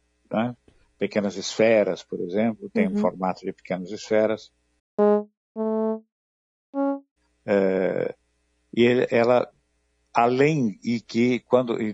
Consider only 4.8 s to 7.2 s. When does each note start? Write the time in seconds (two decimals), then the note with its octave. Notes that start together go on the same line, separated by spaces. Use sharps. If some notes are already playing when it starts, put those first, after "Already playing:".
4.98 G#3
5.57 A3
6.75 C#4